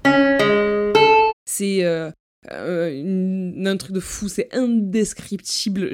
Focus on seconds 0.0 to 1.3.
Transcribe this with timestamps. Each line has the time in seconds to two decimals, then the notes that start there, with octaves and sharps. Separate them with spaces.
0.05 C#4
0.39 G#3
0.95 A4